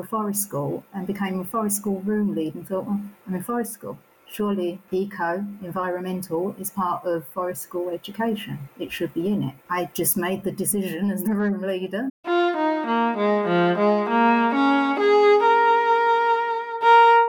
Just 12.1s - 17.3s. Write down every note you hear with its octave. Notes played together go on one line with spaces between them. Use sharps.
F4
D#4
A#3
G#3
F3
G#3
A#3
C#4
G#4
A#4
A#4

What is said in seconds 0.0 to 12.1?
forest school and became a forest school room lead and thought, well, I'm in forest school surely eco, environmental, is part of forest school education. It should be in it. I just made the decision as the room leader.